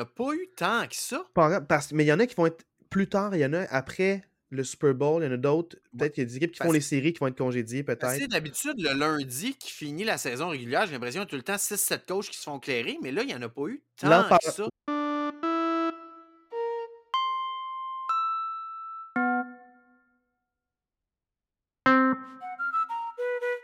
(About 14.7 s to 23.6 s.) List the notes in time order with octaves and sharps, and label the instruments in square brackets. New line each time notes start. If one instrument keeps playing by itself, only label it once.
[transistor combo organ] D4
E4
[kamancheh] A#4
[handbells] C6
E6
B3
[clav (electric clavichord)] C4
[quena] F#5
F6
E6
A#5
B4
B4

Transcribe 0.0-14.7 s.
en a pas eu tant que ça. Parce, mais il y en a qui vont être plus tard, il y en a après le Super Bowl, il y en a d'autres. Peut-être qu'il y a des équipes qui font les séries qui vont être congédiées, peut-être. C'est d'habitude le lundi qui finit la saison régulière. J'ai l'impression qu'il y a tout le temps 6-7 coachs qui se font clairer, mais là, il n'y en a pas eu tant que ça.